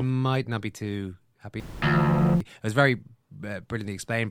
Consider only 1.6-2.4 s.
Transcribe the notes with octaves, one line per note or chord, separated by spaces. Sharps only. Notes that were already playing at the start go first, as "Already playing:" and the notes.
D2 E3 F3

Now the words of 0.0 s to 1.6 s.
He might not be too happy.